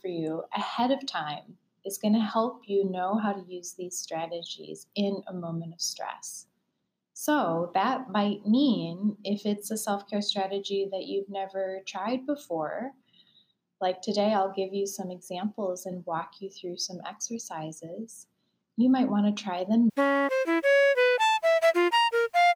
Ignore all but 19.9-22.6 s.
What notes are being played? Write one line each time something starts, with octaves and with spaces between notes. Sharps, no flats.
C#4
C5
E4
C#5
B4
A5
E5
E5
F4
A#5
A#4
F5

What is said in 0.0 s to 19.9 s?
for you ahead of time is going to help you know how to use these strategies in a moment of stress. So, that might mean if it's a self care strategy that you've never tried before, like today, I'll give you some examples and walk you through some exercises. You might want to try them